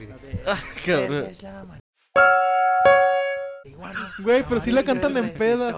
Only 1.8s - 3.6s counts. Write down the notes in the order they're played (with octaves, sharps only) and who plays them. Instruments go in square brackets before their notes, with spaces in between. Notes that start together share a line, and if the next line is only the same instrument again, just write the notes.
[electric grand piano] C#5 E6 F6 [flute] F#5
[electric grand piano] C#5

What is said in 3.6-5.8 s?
Güey, pero sí la cantan en pedas.